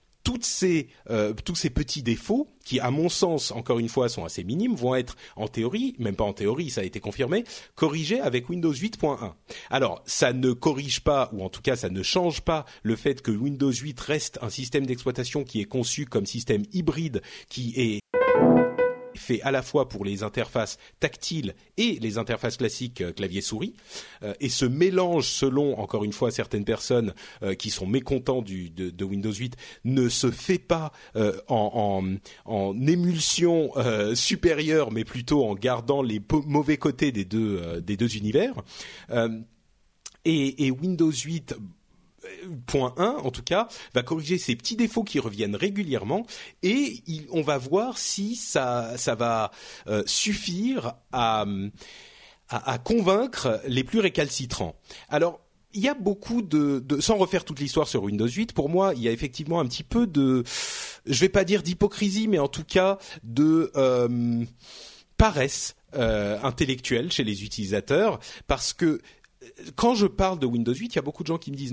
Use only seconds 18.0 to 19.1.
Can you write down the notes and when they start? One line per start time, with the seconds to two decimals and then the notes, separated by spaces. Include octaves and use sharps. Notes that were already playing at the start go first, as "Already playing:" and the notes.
18.14 B4
18.21 C5
18.28 B4
18.35 D2 C3 E3 B3 A4
18.57 B4
18.78 B4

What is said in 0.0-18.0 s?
toutes ces, euh, tous ces petits défauts qui, à mon sens, encore une fois, sont assez minimes, vont être en théorie, même pas en théorie, ça a été confirmé, corrigés avec Windows 8.1. Alors, ça ne corrige pas, ou en tout cas, ça ne change pas le fait que Windows 8 reste un système d'exploitation qui est conçu comme système hybride, qui est